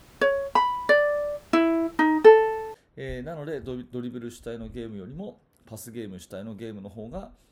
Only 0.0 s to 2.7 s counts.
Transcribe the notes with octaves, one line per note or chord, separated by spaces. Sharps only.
C#5
B5
D5
E4
D#4
A4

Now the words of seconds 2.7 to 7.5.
えー、なのでドリブル主体のゲームよりもパスゲーム主体のゲームの方が